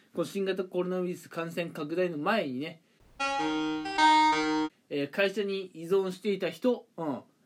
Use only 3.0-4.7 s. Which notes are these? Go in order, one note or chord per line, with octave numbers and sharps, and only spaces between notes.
C#4
D#3
G4
D#4
D#3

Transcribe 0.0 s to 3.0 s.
この新型コロナウイルス感染拡大の前にね、